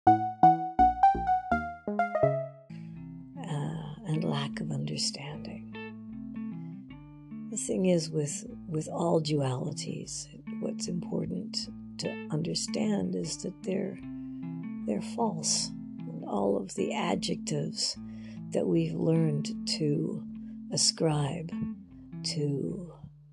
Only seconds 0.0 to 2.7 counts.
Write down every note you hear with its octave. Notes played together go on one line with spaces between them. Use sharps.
A2 F#5
E3 F#5
A#1 F#5
G5
A#1
F#5
D#2 F5
G#3
F5
D#5
C#3 E5